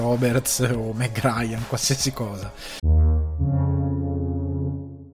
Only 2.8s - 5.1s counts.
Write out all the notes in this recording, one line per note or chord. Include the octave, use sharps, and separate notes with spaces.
D#2
F2 C#3